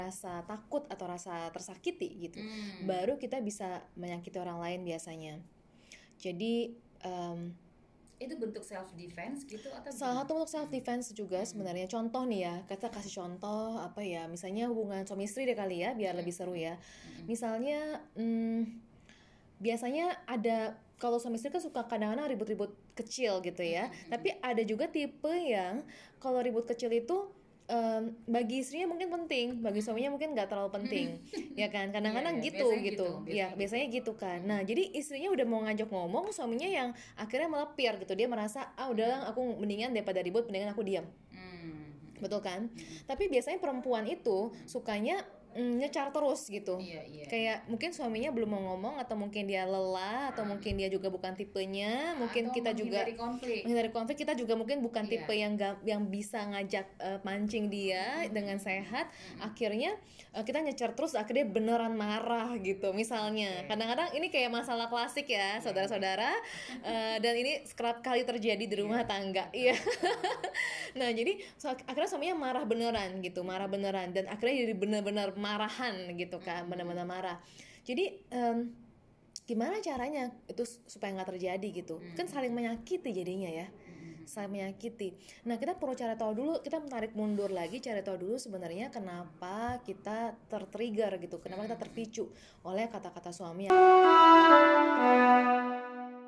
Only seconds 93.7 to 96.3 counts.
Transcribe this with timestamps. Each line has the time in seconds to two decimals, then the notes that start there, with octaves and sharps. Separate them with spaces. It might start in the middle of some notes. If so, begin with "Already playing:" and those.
Already playing: F#4
94.07 E4
94.53 D4
94.99 B3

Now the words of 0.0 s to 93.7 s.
rasa takut atau rasa tersakiti gitu. Hmm. Baru kita bisa menyakiti orang lain biasanya. Jadi um, itu bentuk self defense gitu atau salah satu bentuk self defense juga hmm. sebenarnya contoh nih ya kita kasih contoh apa ya misalnya hubungan suami istri deh kali ya biar hmm. lebih seru ya hmm. misalnya hmm, biasanya ada kalau suami istri kan suka kadang-kadang ribut-ribut kecil gitu ya hmm. tapi ada juga tipe yang kalau ribut kecil itu um, bagi istrinya mungkin penting, bagi suaminya mungkin nggak terlalu penting, ya kan? Kadang-kadang yeah, yeah, gitu biasanya gitu, gitu. ya biasanya gitu kan. Nah jadi istrinya udah mau ngajak ngomong, suaminya yang akhirnya melepir gitu, dia merasa ah udahlah aku mendingan daripada ribut, mendingan aku diam. Hmm. Betul kan? Hmm. Tapi biasanya perempuan itu sukanya mm, nyecar terus gitu. Iya, iya. Kayak mungkin suaminya belum mau ngomong atau mungkin dia lelah atau hmm. mungkin dia juga bukan tipenya, mungkin atau kita juga konflik. menghindari konflik kita juga mungkin bukan iya. tipe yang yang bisa ngajak uh, mancing dia hmm. dengan sehat. Hmm. Akhirnya uh, kita nyecar terus akhirnya beneran marah gitu. Misalnya, kadang-kadang ini kayak masalah klasik ya, iya. saudara-saudara. Uh, dan ini kerap kali terjadi di rumah yeah. tangga. Iya. nah, jadi so, akhirnya suaminya marah beneran gitu, marah beneran dan akhirnya jadi bener-bener marahan gitu kan benar-benar marah. Jadi um, gimana caranya itu supaya nggak terjadi gitu? Hmm. kan saling menyakiti jadinya ya. Hmm. saling menyakiti. Nah kita perlu cari tahu dulu kita menarik mundur lagi cari tahu dulu sebenarnya kenapa kita tertrigger gitu kenapa kita terpicu oleh kata-kata suami